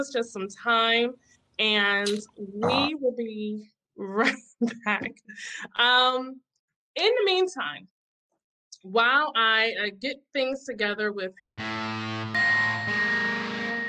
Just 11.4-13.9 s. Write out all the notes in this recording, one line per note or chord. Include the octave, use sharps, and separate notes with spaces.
A2
A2 F4 A#6
G#3 A#3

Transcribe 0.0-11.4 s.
us just some time, and we uh, will be right back. Um, in the meantime, while I uh, get things together with